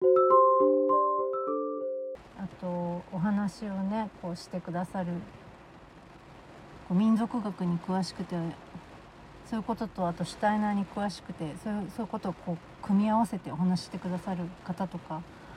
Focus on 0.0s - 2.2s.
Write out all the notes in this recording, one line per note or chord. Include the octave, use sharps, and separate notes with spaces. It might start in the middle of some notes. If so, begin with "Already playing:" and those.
F#4 C5
E6
G4 C5 C6
D4 G4 C5
G4 D5 C6
G4 C5
E6
D4 A4 C5 D6
G4 C5